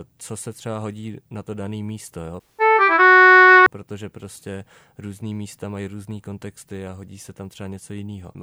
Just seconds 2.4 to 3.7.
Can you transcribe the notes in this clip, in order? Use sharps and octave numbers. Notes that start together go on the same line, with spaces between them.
A4
G4
E4
F#4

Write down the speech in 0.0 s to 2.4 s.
co se třeba hodí na to dané místo, jo?